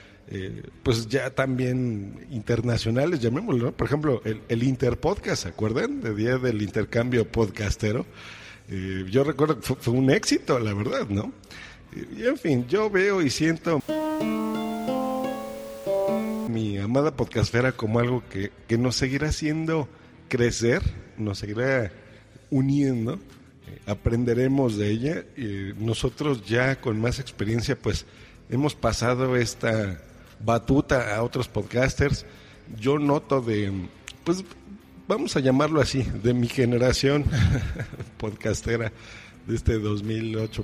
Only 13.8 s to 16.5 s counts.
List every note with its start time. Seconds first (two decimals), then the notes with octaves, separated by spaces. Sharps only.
13.89 D#4
14.20 A3
14.55 F5
14.88 C4
15.24 C#5
15.86 G3
16.08 A3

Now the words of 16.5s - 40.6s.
mi amada podcastfera como algo que, que nos seguirá haciendo crecer, nos seguirá uniendo, eh, aprenderemos de ella. y nosotros ya con más experiencia, pues hemos pasado esta batuta a otros podcasters. Yo noto de, pues vamos a llamarlo así, de mi generación podcastera de este 2008